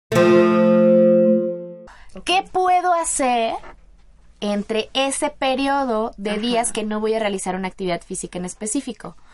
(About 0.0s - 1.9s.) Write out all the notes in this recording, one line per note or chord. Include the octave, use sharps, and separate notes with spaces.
F3 A3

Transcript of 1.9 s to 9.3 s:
¿Qué puedo hacer entre ese periodo de días que no voy a realizar una actividad física en específico?